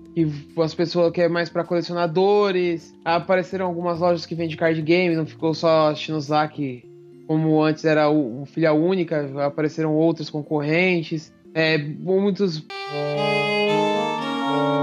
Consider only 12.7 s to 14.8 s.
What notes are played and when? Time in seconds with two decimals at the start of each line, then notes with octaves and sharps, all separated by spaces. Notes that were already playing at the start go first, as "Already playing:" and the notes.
Already playing: G4
12.89 D3
13.15 G#3 G#4
13.42 G#3
13.67 D#3 A4
13.94 A#3
14.19 C#4 A#4
14.46 D3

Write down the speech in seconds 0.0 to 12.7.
Que as pessoas que é mais para colecionadores. Apareceram algumas lojas que vendem card game, não ficou só Shinozaki como antes era o filha única, apareceram outros concorrentes. É, muitos,